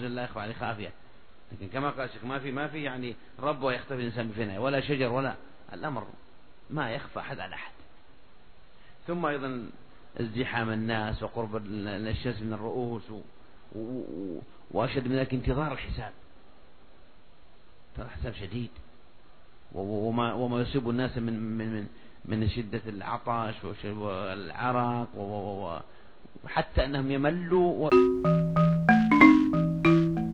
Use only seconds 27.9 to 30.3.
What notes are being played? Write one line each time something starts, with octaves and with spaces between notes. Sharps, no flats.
C4 F#4
E3
E3
A3
D4
C4 D#4
E3
E3 E4
A3